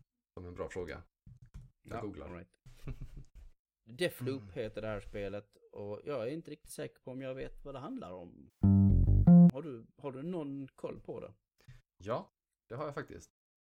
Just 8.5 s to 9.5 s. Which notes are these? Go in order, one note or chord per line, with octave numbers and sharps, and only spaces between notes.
G2
F1
G1
F3